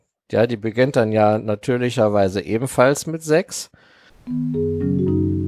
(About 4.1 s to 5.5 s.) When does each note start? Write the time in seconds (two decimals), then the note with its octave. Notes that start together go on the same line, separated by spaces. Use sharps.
4.27 D#3 B3
4.54 F#2 G#4
4.80 C#3 F#3 C#4
4.99 F#4
5.07 F#2 D#4